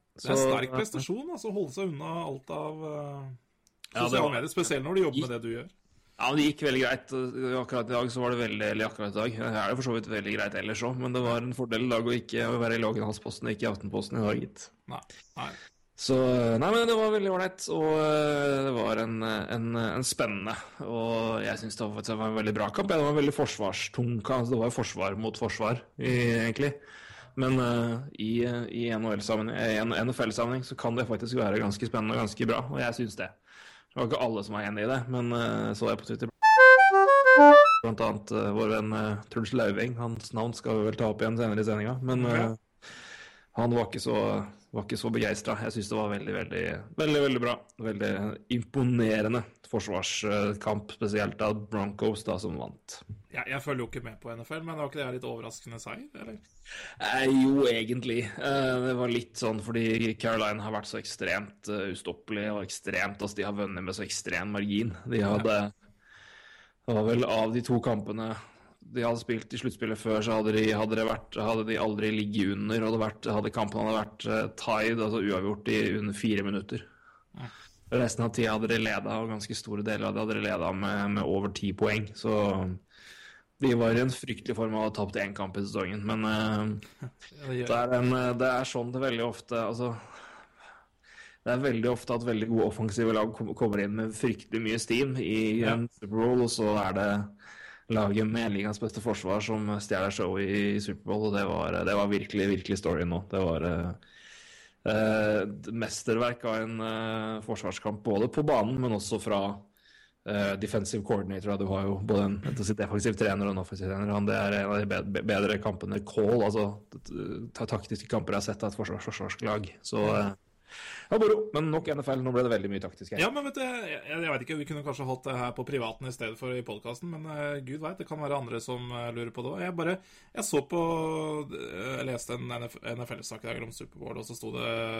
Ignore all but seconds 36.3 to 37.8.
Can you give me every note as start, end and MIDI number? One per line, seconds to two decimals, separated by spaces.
36.43 36.56 81
36.58 36.74 72
36.78 36.88 79
36.92 37.03 67
37.07 37.21 73
37.25 37.37 72
37.38 37.49 62
37.50 37.62 74
37.64 37.76 88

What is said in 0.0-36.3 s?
Det er Så- sterk prestasjon, altså. Holde seg unna alt av eh, Ja, sosiale var- medier. Spesielt når du jobber med det du gjør. Ja, men Det gikk veldig greit. Akkurat i dag så var det veldig Eller akkurat i dag det er det for så vidt veldig greit ellers òg, men det var en fordel i dag å ikke være i Lågendalsposten og ikke i Aftenposten i dag, gitt. Nei. Nei. Så Nei, men det var veldig ålreit, og eh, det var en, en, en spennende Og jeg syns det var faktisk det var en veldig bra kamp. Det var en veldig forsvarstung kamp. Altså, det var forsvar mot forsvar, egentlig. Men uh, i, i NFL-sammenheng en NFL-sammenheng så kan det faktisk være ganske spennende og ganske bra, og jeg syns det. Det var ikke alle som var enig i det, men uh, så jeg på Twitter